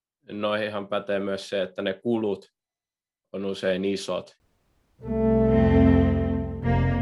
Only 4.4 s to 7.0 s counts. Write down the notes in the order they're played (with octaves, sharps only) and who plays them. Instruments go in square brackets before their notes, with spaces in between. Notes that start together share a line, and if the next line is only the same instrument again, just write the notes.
[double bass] C2 A3
[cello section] F2 C4
[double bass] F1 [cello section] A#3